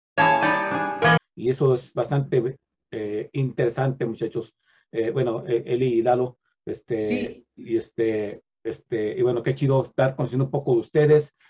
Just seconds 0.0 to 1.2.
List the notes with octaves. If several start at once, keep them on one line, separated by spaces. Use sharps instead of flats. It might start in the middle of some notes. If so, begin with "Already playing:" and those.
A#3 E4 G#4 C#5 A5
G3 D#4 G4 D5
D4 G#4
A#2 E3 A#3 A#4 D#5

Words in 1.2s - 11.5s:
y eso es bastante eh, interesante, muchachos. Eh, bueno, eh, Eli y Lalo, este, Sí. y este, este, y bueno, qué chido estar conociendo un poco de ustedes.